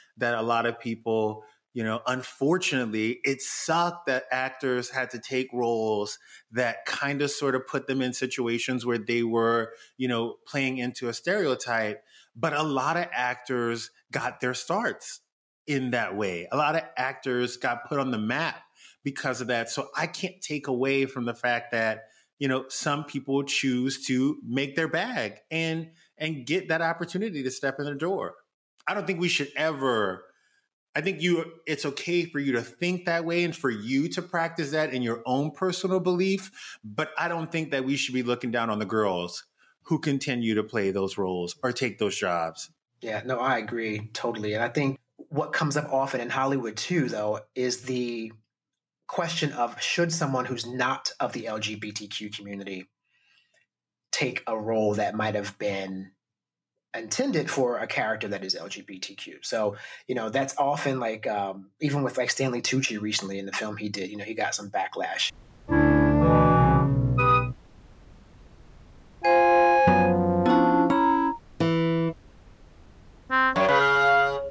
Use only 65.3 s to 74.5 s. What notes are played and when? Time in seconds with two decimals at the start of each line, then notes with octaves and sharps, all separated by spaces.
65.70 D2 C#4 D4 E4
66.21 B2 E3
66.56 C2 C#3
66.86 B1
67.18 G4 B4 D#6
69.25 F4 C5 G#5
69.87 F#2 F3 F#3 B3
70.46 B3 C#4 D4 E4 F#5
70.90 C#4 E4 A#5
71.60 E3
73.31 C4
73.56 F#2 C#5
73.68 C#3 B4
73.80 F5